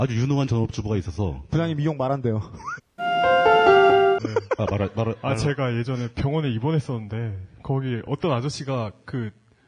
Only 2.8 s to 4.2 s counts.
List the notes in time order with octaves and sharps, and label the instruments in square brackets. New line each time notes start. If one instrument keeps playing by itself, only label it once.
[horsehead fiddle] F5
[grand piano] C5
A4
G4
G4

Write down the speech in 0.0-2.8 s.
아주 유능한 전업주부가 있어서. 부장님 이용 말한대요.